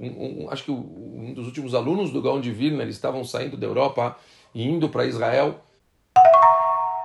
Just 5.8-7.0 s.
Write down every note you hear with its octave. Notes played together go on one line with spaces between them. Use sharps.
F#5
E5
C#6
A#5